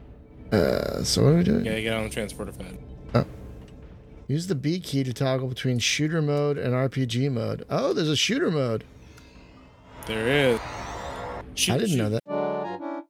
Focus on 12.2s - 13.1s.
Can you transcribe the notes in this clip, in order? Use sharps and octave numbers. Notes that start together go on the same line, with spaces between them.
D3 F#3 G#3 D4 D5
G2 F#3 F4 G#5 A#5
C#4 D4 E4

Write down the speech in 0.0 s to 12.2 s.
uh, so what are we doing? Yeah, you get on the transporter pad. Use the B key to toggle between shooter mode and RPG mode. Oh, there's a shooter mode. There is. Shoot, I didn't know that.